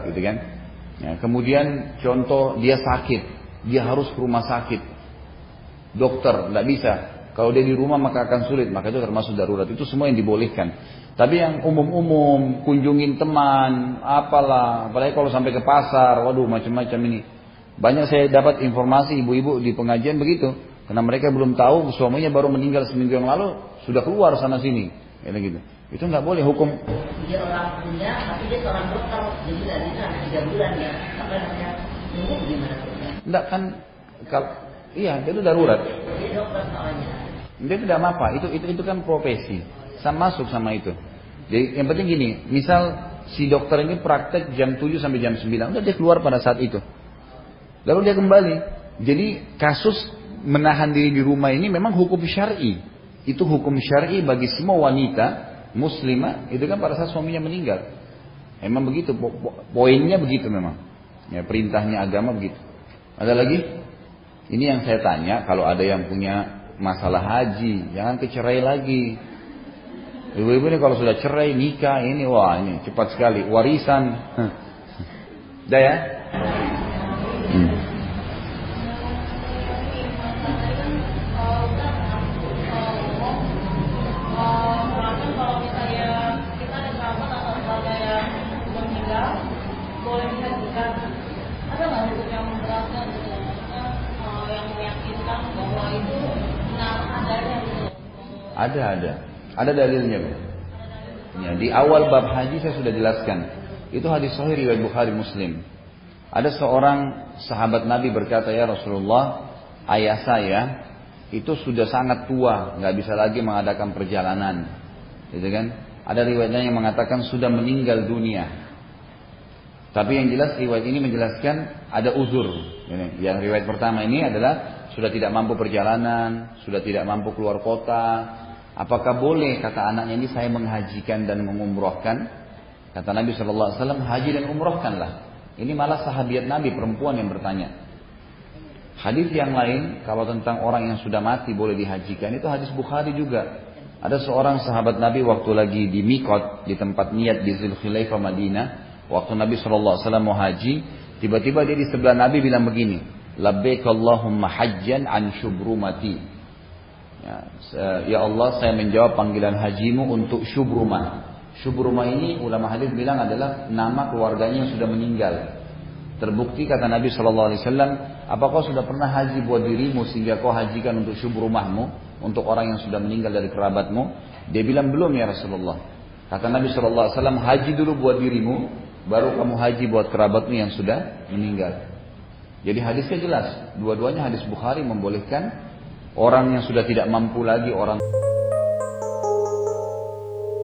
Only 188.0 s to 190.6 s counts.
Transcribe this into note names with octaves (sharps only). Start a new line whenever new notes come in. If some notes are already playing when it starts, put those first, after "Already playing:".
Already playing: G#2 A4 C5
C5
C#5
D#5
C5
A4
G#4
G#4
A4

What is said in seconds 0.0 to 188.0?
gitu kan. Ya, kemudian contoh dia sakit, dia harus ke rumah sakit. Dokter, tidak bisa. Kalau dia di rumah maka akan sulit, maka itu termasuk darurat. Itu semua yang dibolehkan. Tapi yang umum-umum, kunjungin teman, apalah, apalagi kalau sampai ke pasar, waduh macam-macam ini. Banyak saya dapat informasi ibu-ibu di pengajian begitu. Karena mereka belum tahu suaminya baru meninggal seminggu yang lalu, sudah keluar sana sini. Ya, gitu. Itu nggak boleh hukum. Dia orang punya, tapi dia seorang dokter, jadi bisa tiga bulan ya. Apa namanya? Ini gimana? Enggak kan, kalau iya itu darurat. Dia dokter soalnya. Dia tidak apa, itu itu itu kan profesi sama masuk sama itu. Jadi yang penting gini, misal si dokter ini praktek jam 7 sampai jam 9, udah dia keluar pada saat itu. Lalu dia kembali. Jadi kasus menahan diri di rumah ini memang hukum syar'i. Itu hukum syar'i bagi semua wanita muslimah itu kan pada saat suaminya meninggal. Memang begitu, poinnya begitu memang. Ya, perintahnya agama begitu. Ada lagi? Ini yang saya tanya, kalau ada yang punya masalah haji, jangan kecerai lagi. Ibu-ibu ini kalau sudah cerai, nikah, ini wah ini cepat sekali. Warisan. Dah ya? Ada, ada. Ada dalilnya, Pak. Ya, di awal bab haji saya sudah jelaskan. Itu hadis sahih riwayat Bukhari Muslim. Ada seorang sahabat Nabi berkata, "Ya Rasulullah, ayah saya itu sudah sangat tua, nggak bisa lagi mengadakan perjalanan." Gitu kan? Ada riwayatnya yang mengatakan sudah meninggal dunia. Tapi yang jelas riwayat ini menjelaskan ada uzur. Yang riwayat pertama ini adalah sudah tidak mampu perjalanan, sudah tidak mampu keluar kota, Apakah boleh kata anaknya ini saya menghajikan dan mengumrohkan? Kata Nabi Shallallahu Alaihi Wasallam haji dan umrohkanlah. Ini malah sahabat Nabi perempuan yang bertanya. Hadis yang lain kalau tentang orang yang sudah mati boleh dihajikan itu hadis Bukhari juga. Ada seorang sahabat Nabi waktu lagi di Mikot di tempat niat di Zulkhilaifah Madinah, waktu Nabi Shallallahu Alaihi Wasallam mau haji, tiba-tiba dia di sebelah Nabi bilang begini, Labbaik Allahumma hajjan an syubrumati. Ya, ya Allah saya menjawab panggilan hajimu untuk Syubrumah. Syubrumah ini ulama hadis bilang adalah nama keluarganya yang sudah meninggal. Terbukti kata Nabi Shallallahu Alaihi apakah kau sudah pernah haji buat dirimu sehingga kau hajikan untuk syubrumahmu, untuk orang yang sudah meninggal dari kerabatmu? Dia bilang belum ya Rasulullah. Kata Nabi Wasallam, haji dulu buat dirimu, baru kamu haji buat kerabatmu yang sudah meninggal. Jadi hadisnya jelas, dua-duanya hadis Bukhari membolehkan Orang yang sudah tidak mampu lagi, orang